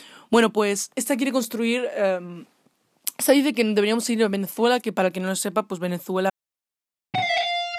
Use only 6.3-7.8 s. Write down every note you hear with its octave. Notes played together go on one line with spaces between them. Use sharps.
F#5
F5
E5
F5